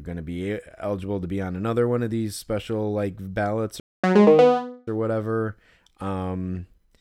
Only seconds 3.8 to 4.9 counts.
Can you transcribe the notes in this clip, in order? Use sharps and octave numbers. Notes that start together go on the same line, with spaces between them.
F#3
G#3
D#3
B3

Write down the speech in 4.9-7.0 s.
or whatever. Um,